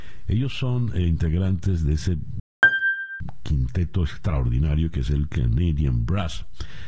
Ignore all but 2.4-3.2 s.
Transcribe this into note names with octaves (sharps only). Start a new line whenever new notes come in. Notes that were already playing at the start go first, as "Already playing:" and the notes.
G6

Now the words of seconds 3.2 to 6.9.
quinteto extraordinario que es el Canadian Brass.